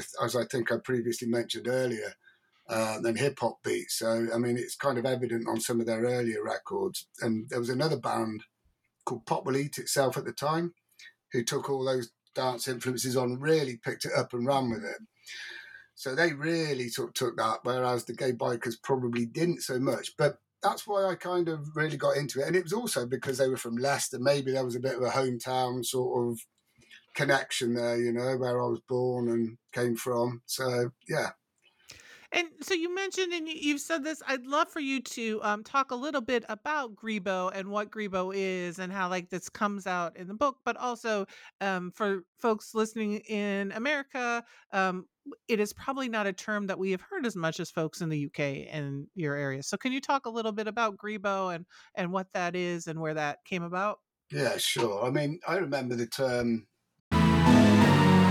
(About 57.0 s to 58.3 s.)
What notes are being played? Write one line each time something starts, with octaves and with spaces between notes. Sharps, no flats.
E2 C#3 E3 A3 B5
G#2 F3 G#3 B3 E4 A5
G2 D3 F#3 A#3 A#5